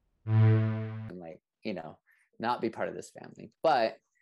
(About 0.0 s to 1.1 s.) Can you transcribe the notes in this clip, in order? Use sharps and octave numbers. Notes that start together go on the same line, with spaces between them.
A2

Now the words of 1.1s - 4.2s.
and like you know not be part of this family. But